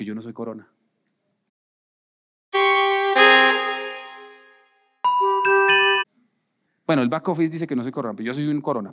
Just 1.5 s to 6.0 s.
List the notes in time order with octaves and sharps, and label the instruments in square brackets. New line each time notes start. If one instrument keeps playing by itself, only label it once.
[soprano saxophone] G4 [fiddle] C6 C#6
[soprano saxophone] C4 [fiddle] G#4 A#4
[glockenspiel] B5
[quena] G4
[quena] G4 [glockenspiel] G6 E7
[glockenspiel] A6 D#7 F#7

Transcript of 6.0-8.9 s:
Bueno, el back office dice que no soy Corona, pero yo soy un Corona,